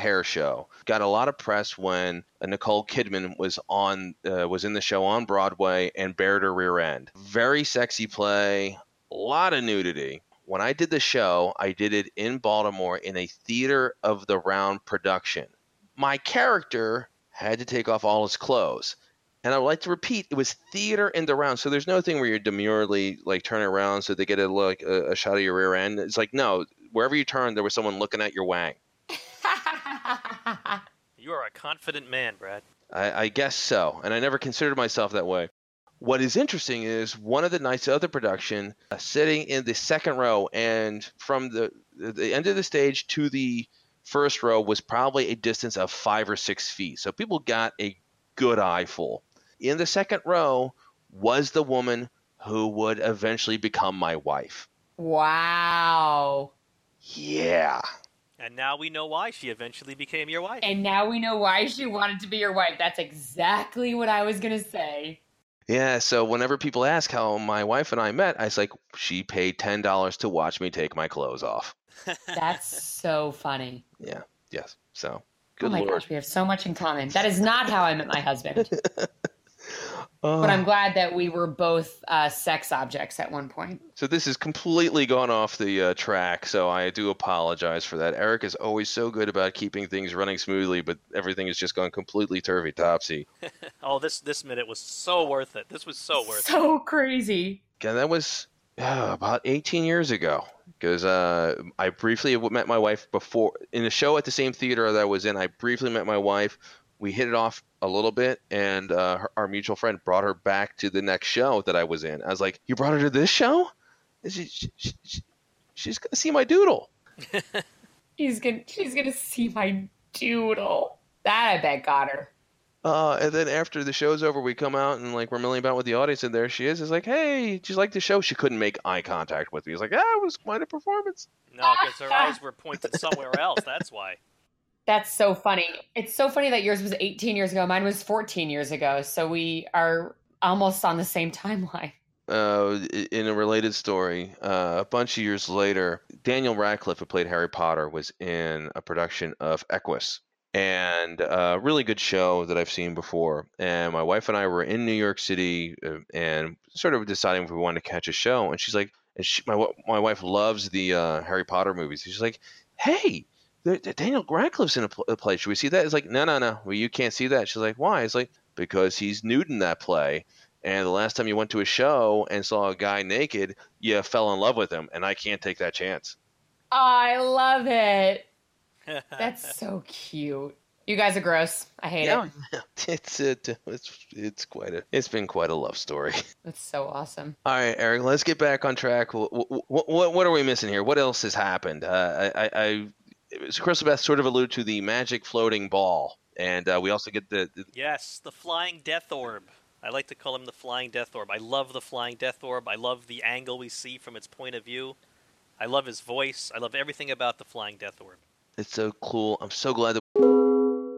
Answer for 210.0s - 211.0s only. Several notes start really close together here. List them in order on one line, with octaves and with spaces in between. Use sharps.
G#4 C4 B4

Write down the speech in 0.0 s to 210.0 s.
Hare show. Got a lot of press when uh, Nicole Kidman was on uh, was in the show on Broadway and bared her rear end. Very sexy play, a lot of nudity. When I did the show, I did it in Baltimore in a theater of the round production. My character had to take off all his clothes. And I would like to repeat, it was theater in the round. So there's no thing where you're demurely like turning around so they get a look a, a shot of your rear end. It's like no, wherever you turn, there was someone looking at your wang. You are a confident man, Brad. I, I guess so, and I never considered myself that way. What is interesting is one of the nights of the production, uh, sitting in the second row, and from the the end of the stage to the first row was probably a distance of five or six feet. So people got a good eyeful. In the second row was the woman who would eventually become my wife. wow. Yeah. And now we know why she eventually became your wife. And now we know why she wanted to be your wife. That's exactly what I was going to say. Yeah, so whenever people ask how my wife and I met, I was like, she paid ten dollars to watch me take my clothes off. That's so funny. Yeah, yes. So oh good my lord. gosh, we have so much in common. That is not how I met my husband. Oh. But I'm glad that we were both uh, sex objects at one point. So this has completely gone off the uh, track. So I do apologize for that. Eric is always so good about keeping things running smoothly, but everything has just gone completely turvy topsy. Oh, this this minute was so worth it. This was so worth it. So crazy. Yeah, that was uh, about 18 years ago. Because uh, I briefly met my wife before in a show at the same theater that I was in. I briefly met my wife. We hit it off a little bit, and uh, her, our mutual friend brought her back to the next show that I was in. I was like, "You brought her to this show? She, she, she, she's gonna see my doodle." He's gonna, she's gonna see my doodle. That I bet got her. Uh, and then after the show's over, we come out and like we're milling about with the audience, and there she is. It's like, "Hey, did you like the show?" She couldn't make eye contact with me. It's like, "Ah, it was quite a performance." No, because her eyes were pointed somewhere else. That's why. That's so funny. It's so funny that yours was 18 years ago. Mine was 14 years ago. So we are almost on the same timeline. uh, in a related story, uh, a bunch of years later, Daniel Radcliffe, who played Harry Potter, was in a production of Equus. And a really good show that I've seen before. And my wife and I were in New York City uh, and sort of deciding if we wanted to catch a show. And she's like, and she, my my wife loves the uh, Harry Potter movies. She's like, hey, Daniel Radcliffe's in a, pl- a play. Should we see that? It's like, no, no, no. Well, you can't see that. She's like, why? It's like because he's nude in that play. And the last time you went to a show and saw a guy naked, you fell in love with him, and I can't take that chance. I love it. That's so cute. You guys are gross. I hate it. it's it, it's it's quite a it's been quite a love story. That's so awesome. All right, Eric, let's get back on track. What what, what are we missing here? What else has happened? Uh, I, I, I Crystal Beth sort of alluded to the magic floating ball, and uh, we also get the, the Yes, the flying death orb. I like to call him the Flying Death Orb. I love the Flying Death Orb. I love the angle we see from its point of view. I love his voice. I love everything about the Flying Death Orb. It's so cool. I'm so glad that